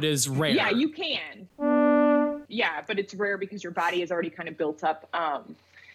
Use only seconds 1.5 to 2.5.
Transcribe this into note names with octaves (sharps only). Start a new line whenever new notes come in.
B3 D4